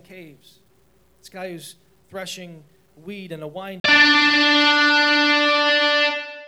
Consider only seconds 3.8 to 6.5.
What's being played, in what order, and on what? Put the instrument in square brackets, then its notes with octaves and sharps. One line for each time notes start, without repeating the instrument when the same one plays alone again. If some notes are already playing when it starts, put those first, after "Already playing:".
[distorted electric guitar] D4 D5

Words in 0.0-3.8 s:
caves. This guy who's threshing wheat in a wine